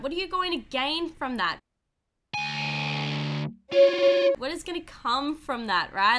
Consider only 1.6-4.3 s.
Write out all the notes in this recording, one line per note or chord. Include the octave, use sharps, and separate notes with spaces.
D2 G#5
F4 F#4 C#5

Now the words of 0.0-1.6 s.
What are you going to gain from that?